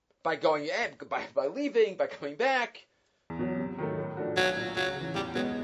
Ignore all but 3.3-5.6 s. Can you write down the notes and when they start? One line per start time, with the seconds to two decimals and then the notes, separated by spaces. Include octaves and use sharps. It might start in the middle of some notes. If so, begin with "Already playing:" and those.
Already playing: E2
3.39 B2 F#3
3.58 C3
3.78 D#3 F#3 A3
3.98 A2
4.17 F3 A3 D4 F#4
4.37 B1 F#3
4.56 A#2 F#3
4.76 C#2 F#3
4.95 C#3 E3
5.15 E2 G3
5.35 B2 F#3 G#3 B3